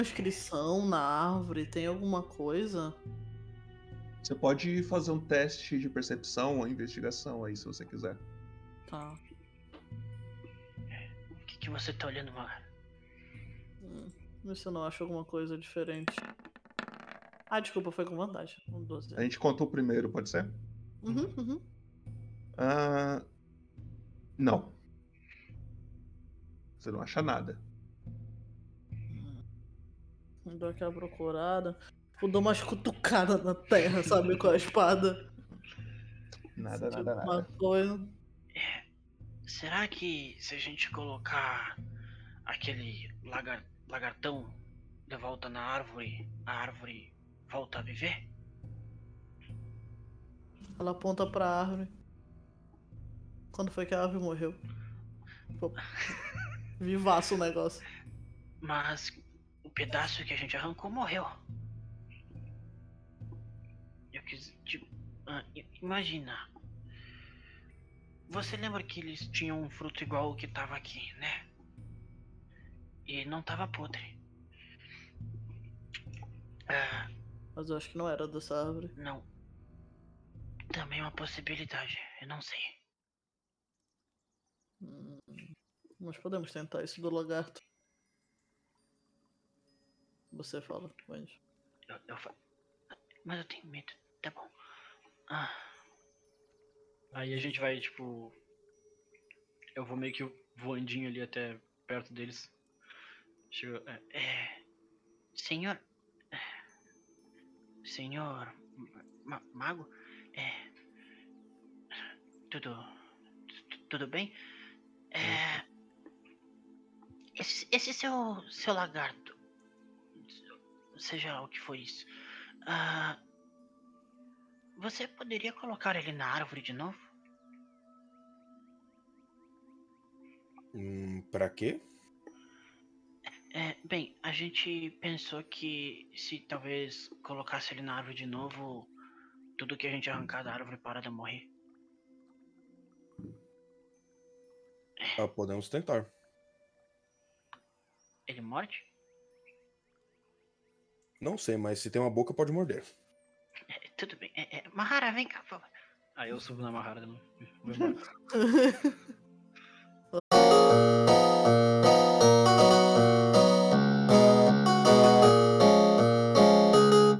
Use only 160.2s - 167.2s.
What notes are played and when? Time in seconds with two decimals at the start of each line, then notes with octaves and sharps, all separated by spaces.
160.32 F3 A#3 C#4 F#4
160.51 G#4
160.70 A#2
161.07 F3 B3 D#4
161.45 A#2
161.83 F3 B3 D#4
162.21 A#2 A#4
162.46 F#4
162.58 F#3 B3 D#4
162.71 F#4
162.95 A#2
163.34 F#3 B3 D#4
163.72 C#2
164.09 B2 G#3 B3 D#4
164.47 C#2
164.66 F#4
164.85 B2 G#3 B3 D#4 F#4
165.04 F#4
165.22 A#2 G#4
165.60 F3 G#3 C#4
165.98 A#2
166.35 F3 G#3 C#4
166.73 C#2 G#4
166.92 G#4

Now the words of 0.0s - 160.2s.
inscrição na árvore? Tem alguma coisa? Você pode fazer um teste de percepção ou investigação aí, se você quiser. Tá. O que, que você tá olhando, Magar? Hum, Vê se eu não acho alguma coisa diferente. Ah, desculpa, foi com vantagem. Um 12. A gente conta o primeiro, pode ser? Uhum, uhum. Ah, não. Você não acha nada. Eu Dou aquela procurada. Tipo, dou umas cutucadas na terra, sabe? Com a espada. Nada, Tipo, nada, uma nada. coisa. Será que se a gente colocar aquele lagar- lagartão de volta na árvore, a árvore volta a viver? Ela aponta pra árvore. Quando foi que a árvore morreu? Pô, Vivaço o negócio. Mas o pedaço que a gente arrancou morreu. Ah, imagina. Você lembra que eles tinham um fruto igual o que tava aqui, né? E não tava podre. Ah, Mas eu acho que não era dessa árvore. não. Também é uma possibilidade, eu não sei. Hum, Mas podemos tentar isso do lagarto. Você fala, Wendy. Eu, eu fa- Mas eu tenho medo, tá bom. Ah, Aí a gente vai, tipo. Eu vou meio que voandinho ali até perto deles. Chega. É, é. Senhor. Senhor. Ma- Mago? É. Tudo. tu- Tudo bem? É. Esse, esse seu, seu lagarto. Seja lá o que for isso. Ah, você poderia colocar ele na árvore de novo? Hum, pra quê? É, bem, a gente pensou que se talvez colocasse ele na árvore de novo, tudo que a gente arrancar da árvore para de morrer. Ah, podemos tentar. Ele morde? Não sei, mas se tem uma boca, pode morder. Tudo bem. É, é, Mahara, vem cá, por favor. Aí eu subo na Mahara embora. Ela